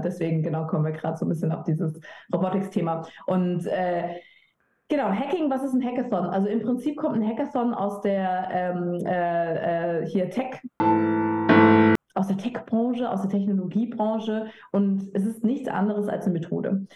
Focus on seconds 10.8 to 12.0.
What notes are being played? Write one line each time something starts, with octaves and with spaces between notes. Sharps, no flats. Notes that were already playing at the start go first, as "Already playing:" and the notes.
Already playing: G#2 E3 A3 A5
G#2 E3 A3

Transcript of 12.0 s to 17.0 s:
aus der Tech-Branche, aus der Technologiebranche und es ist nichts anderes als eine Methode.